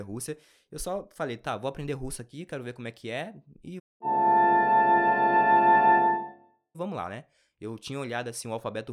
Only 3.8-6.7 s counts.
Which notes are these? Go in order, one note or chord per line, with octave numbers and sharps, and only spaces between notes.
G1 C#2 A3 F4 F#5 A5